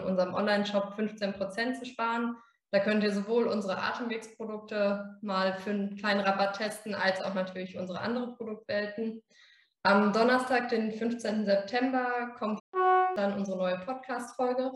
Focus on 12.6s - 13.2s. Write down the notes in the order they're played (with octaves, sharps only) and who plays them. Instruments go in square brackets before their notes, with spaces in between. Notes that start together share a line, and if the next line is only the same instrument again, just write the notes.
[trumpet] F#4